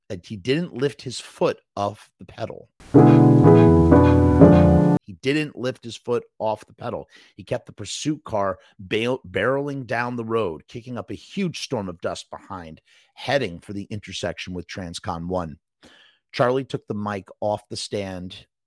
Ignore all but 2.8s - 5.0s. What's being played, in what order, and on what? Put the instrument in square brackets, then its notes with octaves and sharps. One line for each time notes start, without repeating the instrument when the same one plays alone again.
[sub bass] B2 [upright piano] D3 G#3 B3 E4 G#4
[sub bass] A2 [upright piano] E3 B3 E4 G#4
[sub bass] F2
E2
[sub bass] F2 [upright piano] B2 B3 D4
[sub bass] E2
[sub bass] F2 [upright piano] D3 F3 G#3 D4 G#4
[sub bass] F2
E2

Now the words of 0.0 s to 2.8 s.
he didn't lift his foot off the pedal.